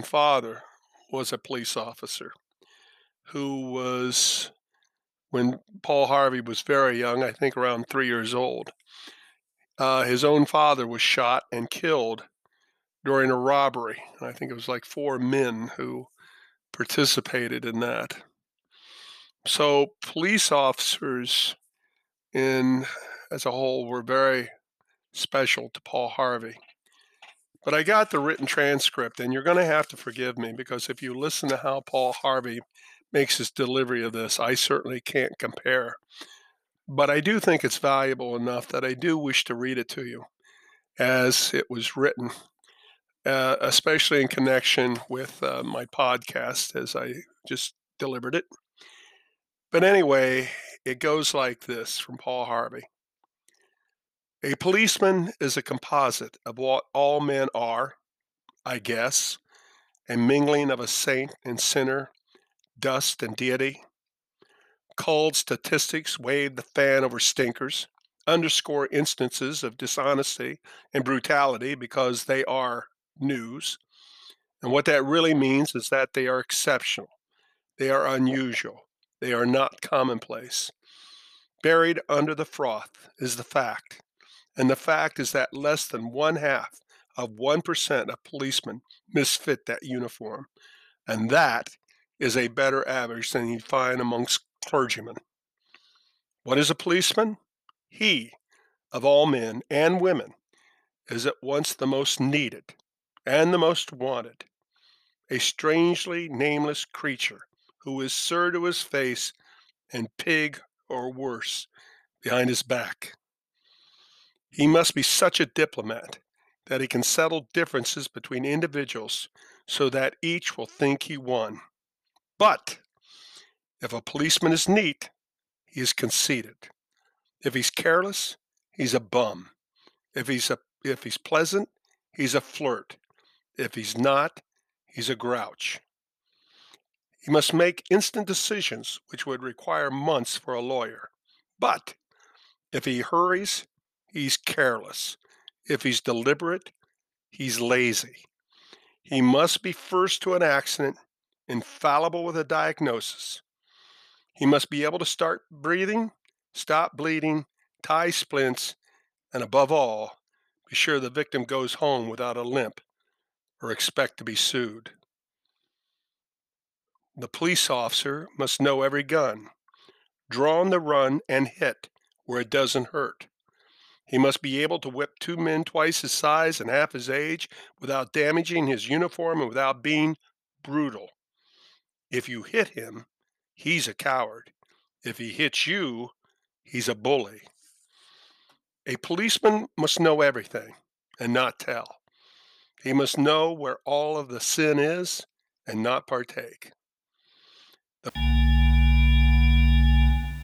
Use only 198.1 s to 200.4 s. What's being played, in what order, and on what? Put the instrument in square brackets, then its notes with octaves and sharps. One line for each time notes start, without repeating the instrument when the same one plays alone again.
[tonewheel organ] B1 D3 A#3 G#5